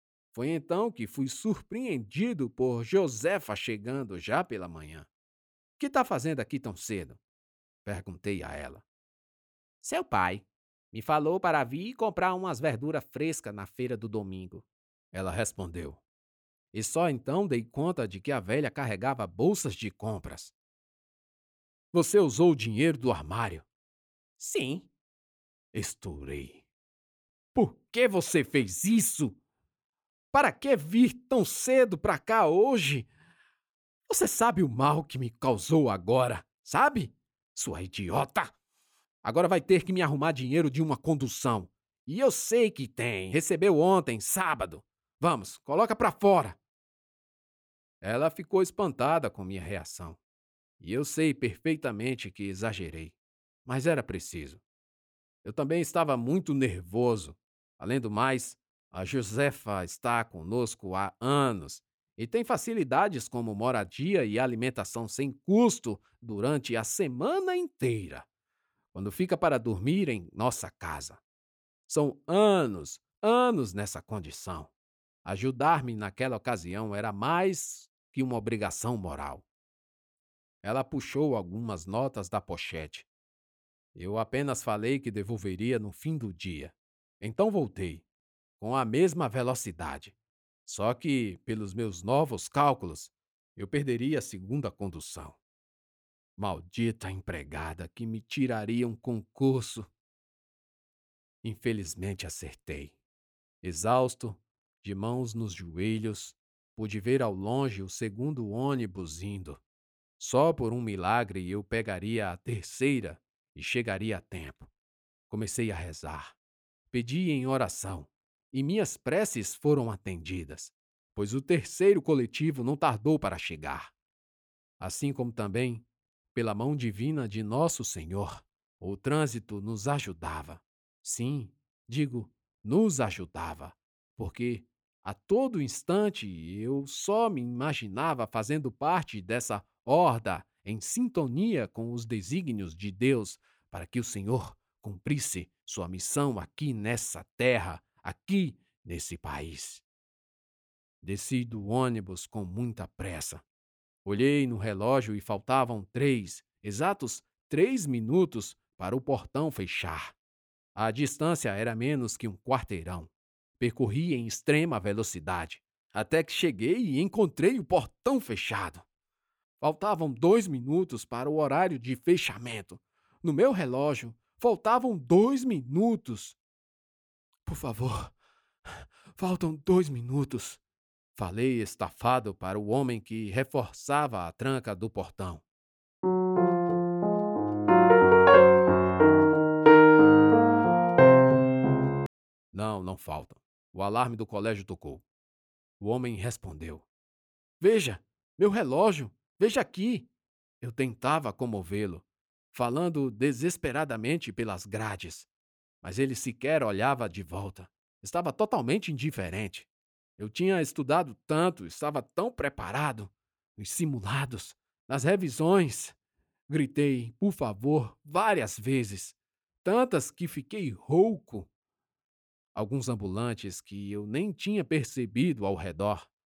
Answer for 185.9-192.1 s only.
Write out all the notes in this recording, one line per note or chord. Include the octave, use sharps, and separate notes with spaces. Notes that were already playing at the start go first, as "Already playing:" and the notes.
F#3
F3 F4
F3
G#3
G#2
F#3 F4
A#4
F#2
A#4
C#5
F#3 C5
F#2
D#3 A#4
D#3
D#3 A#4
G#2
A#3
F3
C3 C5
C3
C#2